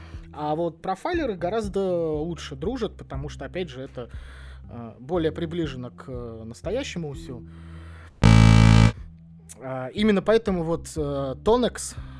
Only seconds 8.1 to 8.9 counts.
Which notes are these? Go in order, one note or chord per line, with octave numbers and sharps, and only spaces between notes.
A1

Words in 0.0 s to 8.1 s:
А вот профайлеры гораздо лучше дружат, потому что, опять же, это э, более приближено к э, настоящему усю.